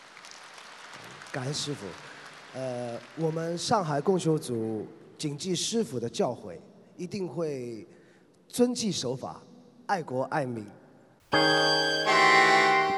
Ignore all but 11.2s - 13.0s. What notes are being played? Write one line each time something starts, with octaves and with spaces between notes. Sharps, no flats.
D#3 G#4 C#5 G6 G#6
E3 A3 F#4 G4 G5 C6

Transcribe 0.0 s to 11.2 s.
感恩师傅。呃，我们上海共修组谨记师傅的教诲，一定会遵纪守法、爱国爱民、